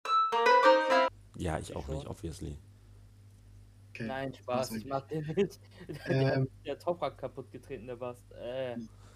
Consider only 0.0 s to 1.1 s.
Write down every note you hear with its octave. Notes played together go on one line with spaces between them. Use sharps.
E6
A#3
B4 C5
D#4 C5 D6
C4 E4 F5